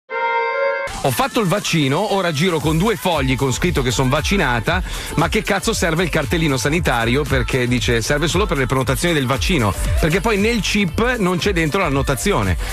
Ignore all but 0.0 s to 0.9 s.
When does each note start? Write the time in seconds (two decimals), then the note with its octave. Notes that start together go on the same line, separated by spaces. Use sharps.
0.11 A#4 C5
0.52 C#5